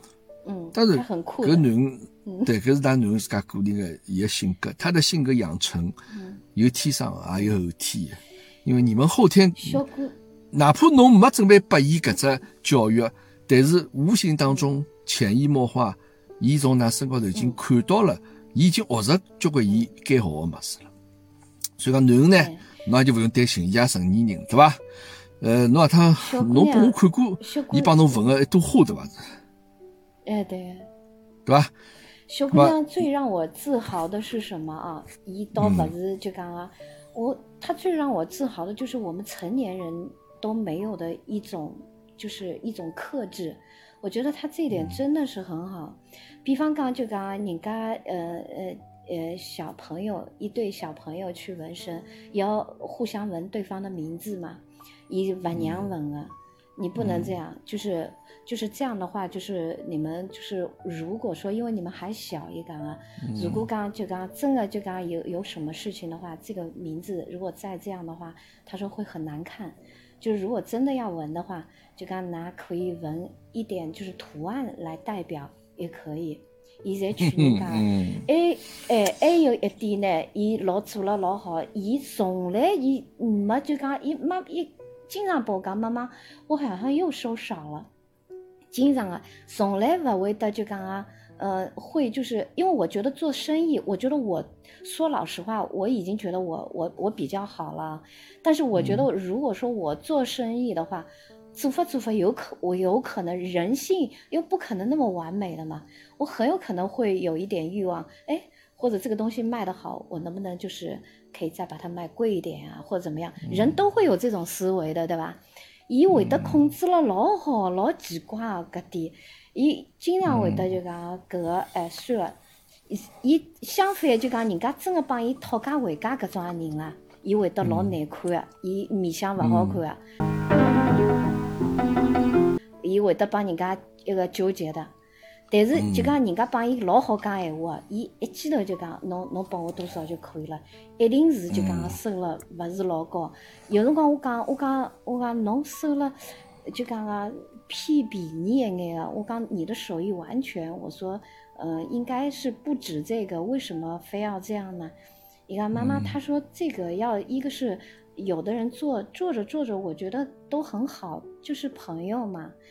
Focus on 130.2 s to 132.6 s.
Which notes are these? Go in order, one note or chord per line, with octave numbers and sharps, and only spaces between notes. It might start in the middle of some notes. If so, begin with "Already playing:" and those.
Already playing: G#2 D#3
G#2 D#3 D4
C4
B3
C4
G#2 D#3 B3
G#3
B3
G#2 D#3
F2 C3 F3
B3
F2 C3 F3 B3
B3
C3 F3 F4